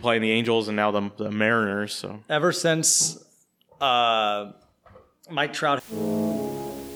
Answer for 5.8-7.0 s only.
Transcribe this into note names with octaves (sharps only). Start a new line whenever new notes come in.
G#2 E3 A3
C#2 C#3 G#3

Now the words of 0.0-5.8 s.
playing the Angels and now the, the Mariners. So Ever since uh, Mike Trout